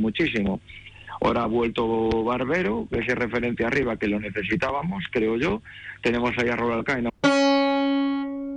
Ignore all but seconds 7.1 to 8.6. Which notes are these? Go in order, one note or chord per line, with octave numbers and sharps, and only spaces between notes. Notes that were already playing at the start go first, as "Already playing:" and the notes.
C#4